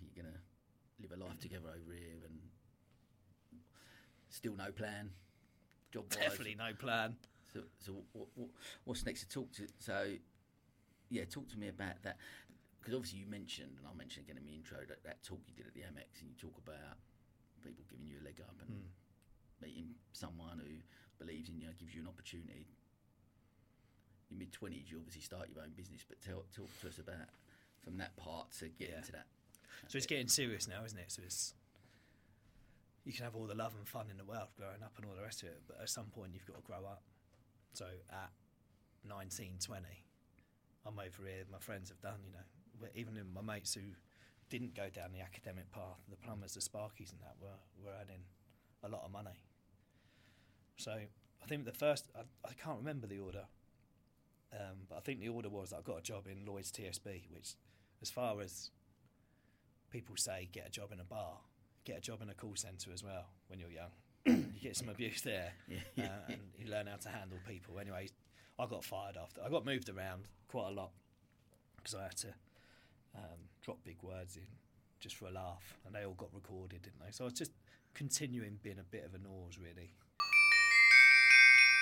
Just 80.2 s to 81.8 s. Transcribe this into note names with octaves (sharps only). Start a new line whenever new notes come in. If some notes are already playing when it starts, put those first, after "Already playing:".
Already playing: D6
D7
D6 A#6
C7
G6 C#7
D7
G6 D#7
D#7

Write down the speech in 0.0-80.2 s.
You're gonna live a life together over here, and still no plan. Job Definitely no plan. So, so what, what, what's next to talk to? So, yeah, talk to me about that because obviously you mentioned, and I mentioned again in my intro that that talk you did at the Amex, and you talk about people giving you a leg up and Hmm. meeting someone who believes in you, gives you an opportunity. In mid twenties, you obviously start your own business, but tell, talk to us about from that part to get Yeah. into that. So it's getting serious now, isn't it? So it's you can have all the love and fun in the world growing up and all the rest of it, but at some point you've got to grow up. So at 19, 20, I'm over here. My friends have done, you know, even in my mates who didn't go down the academic path, the plumbers, the sparkies, and that were were earning a lot of money. So I think the first, I, I can't remember the order, um, but I think the order was I got a job in Lloyds TSB, which, as far as people say, get a job in a bar, get a job in a call centre as well when you're young. you get some abuse there, Yeah. uh, and you learn how to handle people. Anyway, I got fired after. I got moved around quite a lot because I had to um, drop big words in just for a laugh, and they all got recorded, didn't they? So I was just continuing being a bit of a nose, really,